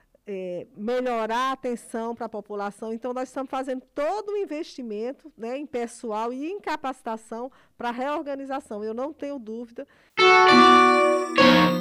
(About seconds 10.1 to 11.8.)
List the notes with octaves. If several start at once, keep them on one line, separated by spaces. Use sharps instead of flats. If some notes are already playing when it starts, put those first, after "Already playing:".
F#4 A4
B3 E4 D5 D6
D#3 F3 B3 C5 C#5